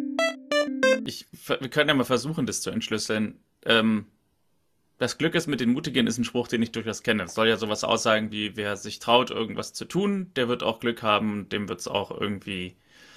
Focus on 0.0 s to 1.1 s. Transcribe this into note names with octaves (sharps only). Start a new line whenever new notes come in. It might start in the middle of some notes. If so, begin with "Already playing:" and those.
Already playing: C4 D4
E5
D4 D5
C4
A3 C5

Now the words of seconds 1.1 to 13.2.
Ich, wir können ja mal versuchen, das zu entschlüsseln. Ähm, das Glück ist mit den Mutigen ist ein Spruch, den ich durchaus kenne. Es soll ja sowas aussagen wie, wer sich traut, irgendwas zu tun, der wird auch Glück haben, dem wird es auch irgendwie,